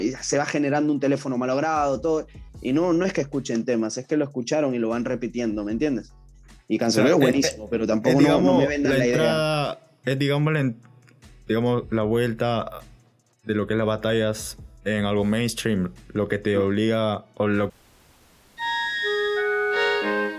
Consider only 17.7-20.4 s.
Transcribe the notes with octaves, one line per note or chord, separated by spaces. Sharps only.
A#5 G#6 A#6
G#4
F#5
A#4 C#5
G#3 D#4 C5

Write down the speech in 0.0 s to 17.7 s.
Y se va generando un teléfono malogrado, todo. Y no, no es que escuchen temas, es que lo escucharon y lo van repitiendo, ¿me entiendes? Y Cancerbero es buenísimo, pero tampoco no, me vendan la, idea. Es, digamos, la, digamos, la vuelta de lo que es las batallas en algo mainstream, lo que te obliga o lo